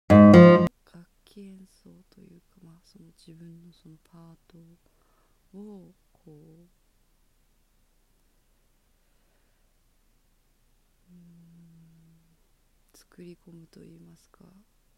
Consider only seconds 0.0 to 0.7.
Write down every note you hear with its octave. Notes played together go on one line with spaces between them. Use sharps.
G#2
F3